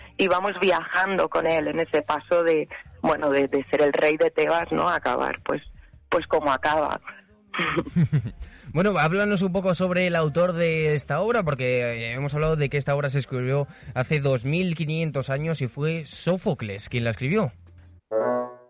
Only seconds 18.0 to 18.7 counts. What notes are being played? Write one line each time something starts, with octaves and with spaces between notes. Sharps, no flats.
A2
B2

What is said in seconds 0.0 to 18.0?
y vamos viajando con él en ese paso de, bueno, de, de ser el rey de Tebas, ¿no? A acabar, pues, pues como acaba. bueno, háblanos un poco sobre el autor de esta obra, porque eh, hemos hablado de que esta obra se escribió hace 2500 años y fue Sófocles quien la escribió.